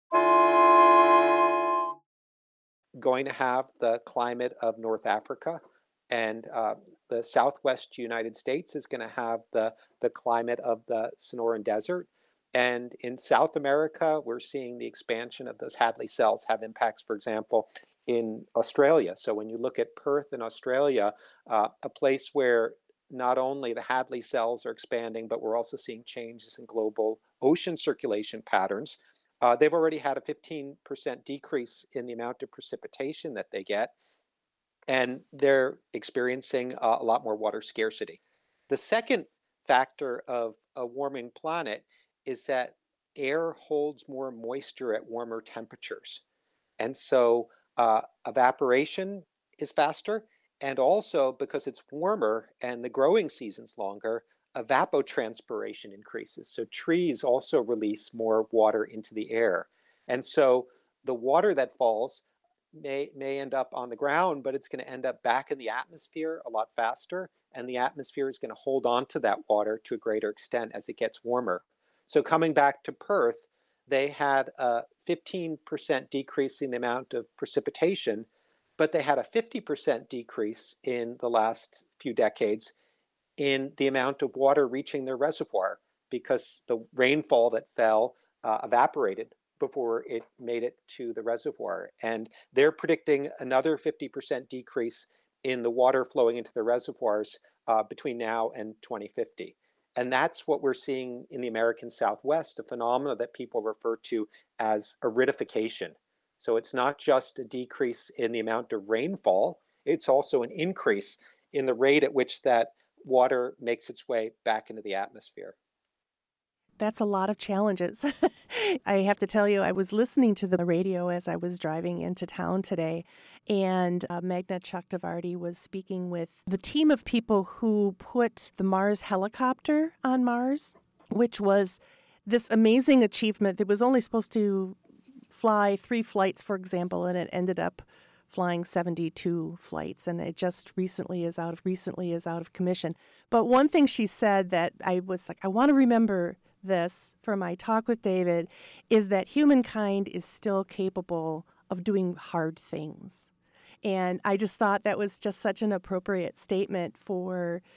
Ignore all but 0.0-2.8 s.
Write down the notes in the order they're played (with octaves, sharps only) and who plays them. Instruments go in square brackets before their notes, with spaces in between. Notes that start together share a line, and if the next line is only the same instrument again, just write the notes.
[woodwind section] D3 E4 F4 G#5 C6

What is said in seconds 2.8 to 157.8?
going to have the climate of North Africa and uh, the southwest United States is going to have the, the climate of the Sonoran Desert. And in South America, we're seeing the expansion of those Hadley cells have impacts, for example, in Australia. So when you look at Perth in Australia, uh, a place where not only the Hadley cells are expanding, but we're also seeing changes in global ocean circulation patterns. Uh, they've already had a 15% decrease in the amount of precipitation that they get, and they're experiencing uh, a lot more water scarcity. The second factor of a warming planet is that air holds more moisture at warmer temperatures. And so uh, evaporation is faster. And also, because it's warmer and the growing season's longer, evapotranspiration increases. So trees also release more water into the air. And so the water that falls may, may end up on the ground, but it's going to end up back in the atmosphere a lot faster. And the atmosphere is going to hold on to that water to a greater extent as it gets warmer. So coming back to Perth, they had a 15% decrease in the amount of precipitation, but they had a 50% decrease in the last few decades in the amount of water reaching their reservoir because the rainfall that fell uh, evaporated before it made it to the reservoir. And they're predicting another 50% decrease in the water flowing into the reservoirs uh, between now and 2050. And that's what we're seeing in the American Southwest, a phenomenon that people refer to as aridification. So it's not just a decrease in the amount of rainfall, it's also an increase in the rate at which that water makes its way back into the atmosphere that's a lot of challenges. I have to tell you, I was listening to the radio as I was driving into town today, and uh, Meghna Chakrabarti was speaking with the team of people who put the Mars helicopter on Mars, which was this amazing achievement that was only supposed to fly three flights, for example, and it ended up flying 72 flights and it just recently is out of recently is out of commission but one thing she said that i was like i want to remember this for my talk with David is that humankind is still capable of doing hard things. And I just thought that was just such an appropriate statement for